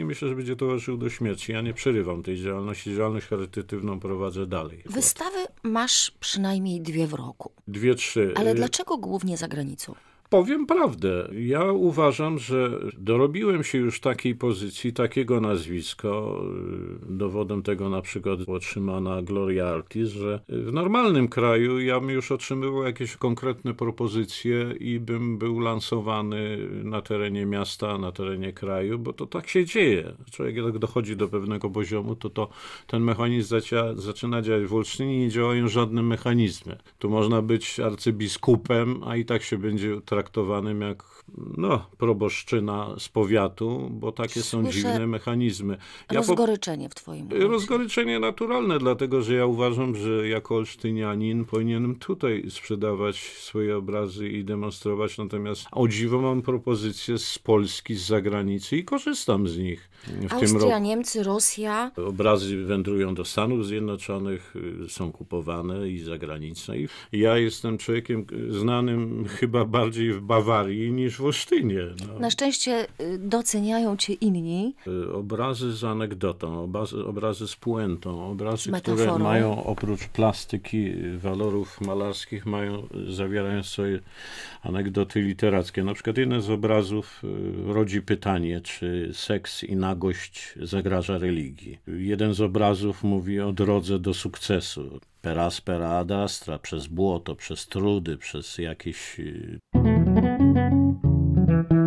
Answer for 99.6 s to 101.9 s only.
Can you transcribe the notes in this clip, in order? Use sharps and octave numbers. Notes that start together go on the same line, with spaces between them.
E2 B2 B3
A3
E3
F#3
A3
B3
F#2 C#3 C#4
B3
C#4
E2 C#3
F#3
E3
E3